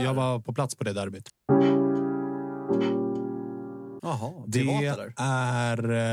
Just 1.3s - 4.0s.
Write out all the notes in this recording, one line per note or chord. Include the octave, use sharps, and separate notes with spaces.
C#3 G3 C#4 E4 G4
A#2 G3 C#4 G4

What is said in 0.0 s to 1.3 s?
Jag var på plats på det derbyt.